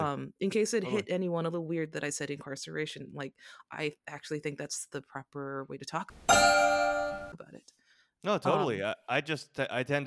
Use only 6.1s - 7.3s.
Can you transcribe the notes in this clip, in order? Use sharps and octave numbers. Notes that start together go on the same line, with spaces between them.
D4 F5 G5 D#6 F6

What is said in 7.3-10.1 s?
about it. No, totally. Um, I, I just I tend